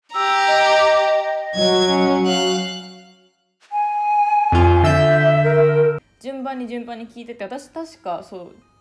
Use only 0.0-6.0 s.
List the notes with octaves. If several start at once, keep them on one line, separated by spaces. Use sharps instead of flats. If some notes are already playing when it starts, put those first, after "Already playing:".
G4 A#5 E6
D#5
F#3 G#6
C#4
F5 F#6
G#5
F2 F4
D3 E5 E6 G6
A#4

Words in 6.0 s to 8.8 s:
順番に順番に聞いてて私確かそう